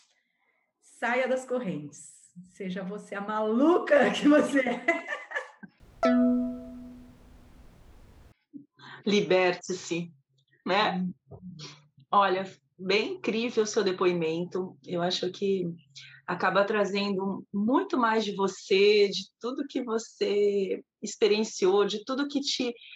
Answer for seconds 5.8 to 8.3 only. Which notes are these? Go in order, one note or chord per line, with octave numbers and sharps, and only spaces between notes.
B3 E5